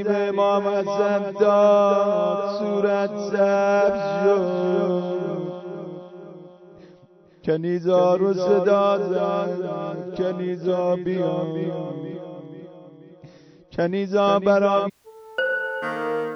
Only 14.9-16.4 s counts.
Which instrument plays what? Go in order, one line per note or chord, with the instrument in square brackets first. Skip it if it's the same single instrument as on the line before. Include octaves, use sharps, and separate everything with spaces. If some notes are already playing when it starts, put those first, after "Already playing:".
[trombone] A4
[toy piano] C5
[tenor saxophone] D#3 [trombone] A#3